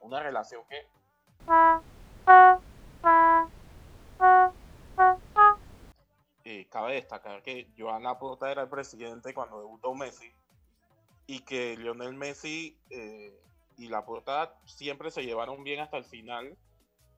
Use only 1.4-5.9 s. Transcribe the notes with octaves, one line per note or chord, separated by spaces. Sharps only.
E4
F#4
E4
F#4
F#4
G#4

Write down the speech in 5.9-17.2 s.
eh, cabe destacar que Joan Laporta era el presidente cuando debutó Messi y que Lionel Messi eh, y Laporta siempre se llevaron bien hasta el final.